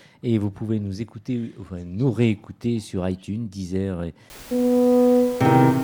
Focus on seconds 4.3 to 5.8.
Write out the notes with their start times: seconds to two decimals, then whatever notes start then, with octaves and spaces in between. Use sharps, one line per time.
4.52 B3
5.40 E2 C3 D#3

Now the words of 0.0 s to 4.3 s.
Et vous pouvez nous écouter, enfin, nous réécouter sur iTunes, Deezer et,